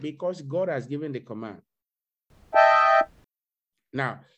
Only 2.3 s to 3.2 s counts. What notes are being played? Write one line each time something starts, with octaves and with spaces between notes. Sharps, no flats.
D#5 E5 G5 A5